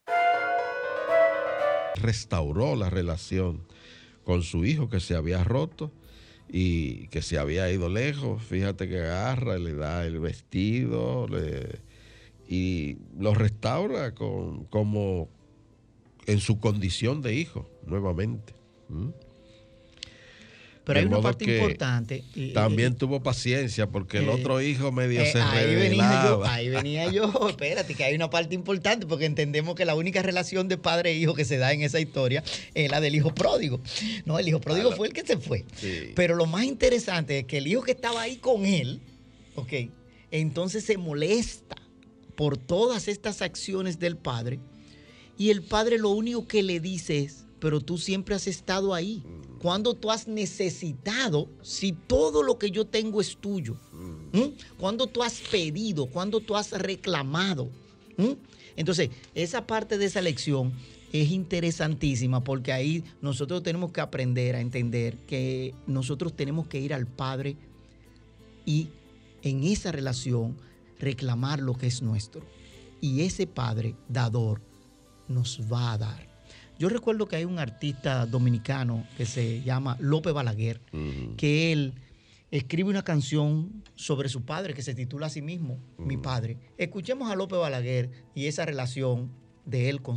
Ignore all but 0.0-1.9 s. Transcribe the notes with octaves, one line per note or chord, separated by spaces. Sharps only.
A4 B4 F5
B4 C#5
B4 C#5
C5 D5
C#5 D#5
B4 C#5 E5
B4 C#5
C5 D5
D#5 F5
D5 E5 F#5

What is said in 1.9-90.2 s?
restauró la relación con su hijo que se había roto y que se había ido lejos. Fíjate que agarra, le da el vestido y lo restaura con, como en su condición de hijo nuevamente. Pero hay una parte importante. también tuvo paciencia porque el eh, otro hijo medio eh, se ahí venía yo, ahí venía yo, espérate, que hay una parte importante porque entendemos que la única relación de padre e hijo que se da en esa historia es la del hijo pródigo. No, el hijo pródigo fue el que se fue. Pero lo más interesante es que el hijo que estaba ahí con él, ok, entonces se molesta por todas estas acciones del padre y el padre lo único que le dice es, pero tú siempre has estado ahí. Cuando tú has necesitado, si todo lo que yo tengo es tuyo. Cuando tú has pedido, cuando tú has reclamado. Entonces, esa parte de esa lección es interesantísima porque ahí nosotros tenemos que aprender a entender que nosotros tenemos que ir al Padre y en esa relación reclamar lo que es nuestro. Y ese Padre dador nos va a dar. Yo recuerdo que hay un artista dominicano que se llama López Balaguer, que él escribe una canción sobre su padre que se titula a sí mismo, Mi Padre. Escuchemos a López Balaguer y esa relación de él con